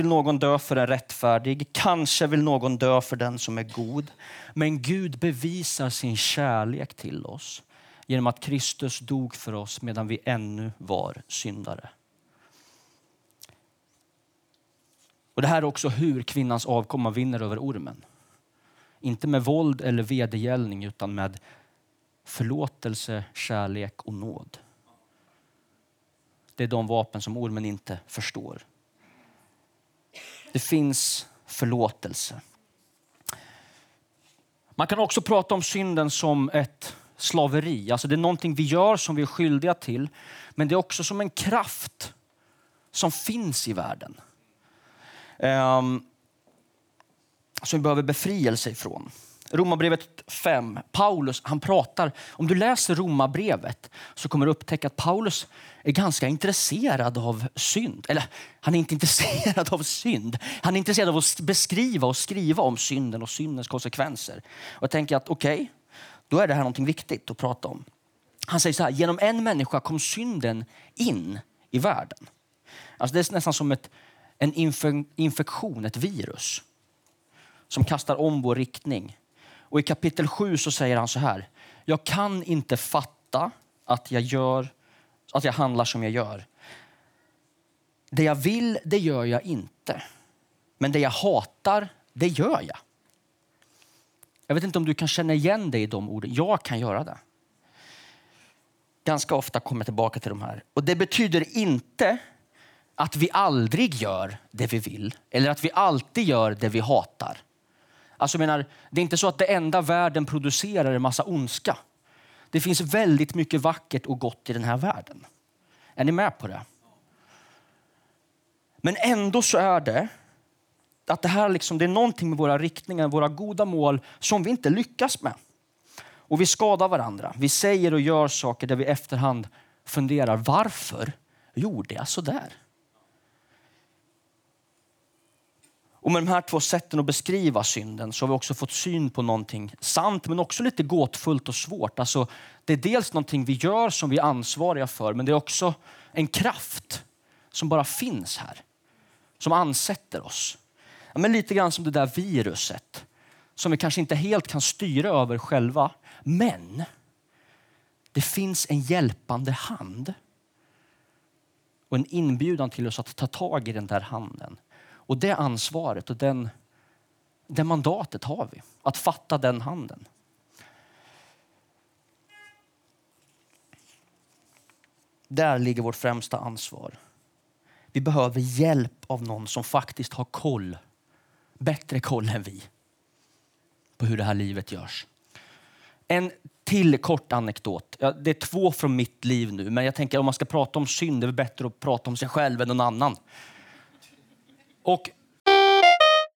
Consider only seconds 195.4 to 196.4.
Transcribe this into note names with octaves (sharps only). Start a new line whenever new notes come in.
G4
F5
D#5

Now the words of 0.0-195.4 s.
vill någon dö för en rättfärdig, kanske vill någon dö för den som är god. Men Gud bevisar sin kärlek till oss genom att Kristus dog för oss medan vi ännu var syndare. Och Det här är också hur kvinnans avkomma vinner över ormen. Inte med våld eller vedergällning utan med förlåtelse, kärlek och nåd. Det är de vapen som ormen inte förstår. Det finns förlåtelse. Man kan också prata om synden som ett slaveri. Alltså det är någonting vi gör som vi är skyldiga till. Men det är också som en kraft som finns i världen. Um, som vi behöver befrielse ifrån. Romarbrevet 5. Paulus, han pratar, om du läser Romarbrevet så kommer du upptäcka att Paulus är ganska intresserad av synd. Eller han är inte intresserad av synd. Han är intresserad av att beskriva och skriva om synden och syndens konsekvenser. Och jag tänker att okej, okay, då är det här någonting viktigt att prata om. Han säger så här, genom en människa kom synden in i världen. Alltså det är nästan som ett, en infektion, ett virus som kastar om vår riktning. Och i kapitel 7 så säger han så här. Jag kan inte fatta att jag, gör, att jag handlar som jag gör. Det jag vill, det gör jag inte. Men det jag hatar, det gör jag. Jag vet inte om du kan känna igen dig i de orden. Jag kan göra det. Ganska ofta kommer jag tillbaka till de här. Och det betyder inte att vi aldrig gör det vi vill eller att vi alltid gör det vi hatar. Alltså menar, det är inte så att det enda världen producerar är massa ondska. Det finns väldigt mycket vackert och gott i den här världen. Är ni med på det? Men ändå så är det att det här liksom, det är någonting med våra riktningar, våra goda mål som vi inte lyckas med. Och vi skadar varandra. Vi säger och gör saker där vi efterhand funderar, varför gjorde jag så där? Och med de här två sätten att beskriva synden så har vi också fått syn på någonting sant men också lite gåtfullt och svårt. Alltså, det är dels någonting vi gör som vi är ansvariga för men det är också en kraft som bara finns här. Som ansätter oss. Ja, men lite grann som det där viruset som vi kanske inte helt kan styra över själva. Men det finns en hjälpande hand och en inbjudan till oss att ta tag i den där handen och det ansvaret och den, det mandatet har vi. Att fatta den handen. Där ligger vårt främsta ansvar. Vi behöver hjälp av någon som faktiskt har koll. Bättre koll än vi. På hur det här livet görs. En till kort anekdot. Ja, det är två från mitt liv nu, men jag tänker om man ska prata om synd, det är bättre att prata om sig själv än någon annan. Och